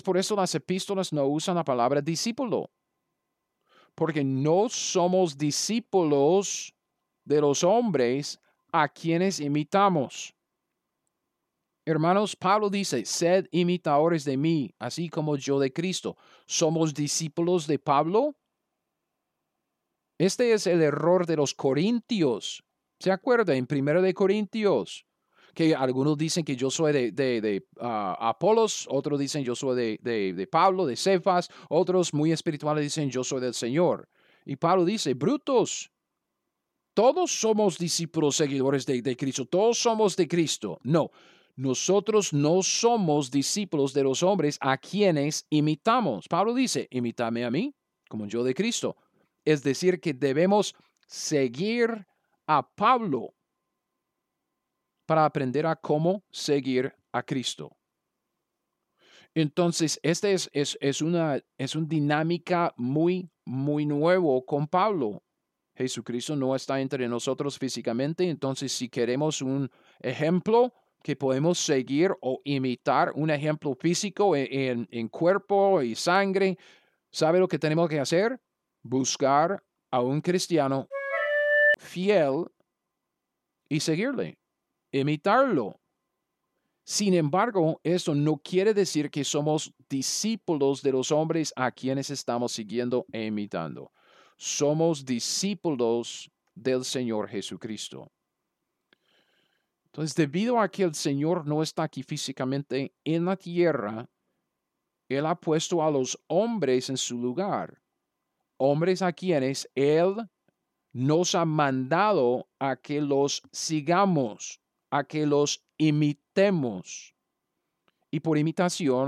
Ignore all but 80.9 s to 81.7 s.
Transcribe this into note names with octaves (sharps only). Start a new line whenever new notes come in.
C#5
E5
D5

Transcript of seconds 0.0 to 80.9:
por eso las epístolas no usan la palabra discípulo, porque no somos discípulos de los hombres a quienes imitamos. Hermanos, Pablo dice, sed imitadores de mí, así como yo de Cristo. ¿Somos discípulos de Pablo? Este es el error de los corintios. ¿Se acuerda? En 1 de Corintios que algunos dicen que yo soy de, de, ah, Apolos, otros dicen yo soy de, Pablo, de Cefas, otros muy espirituales dicen yo soy del Señor. Y Pablo dice, brutos, todos somos discípulos seguidores de, Cristo, todos somos de Cristo. No, nosotros no somos discípulos de los hombres a quienes imitamos. Pablo dice, imítame a mí, como yo de Cristo. Es decir, que debemos seguir a Pablo para aprender a cómo seguir a Cristo. Entonces, esta es, es, una, es una dinámica muy, muy nuevo con Pablo. Jesucristo no está entre nosotros físicamente, entonces si queremos un ejemplo que podemos seguir o imitar, un ejemplo físico en, en cuerpo y sangre, ¿sabe lo que tenemos que hacer? Buscar a un cristiano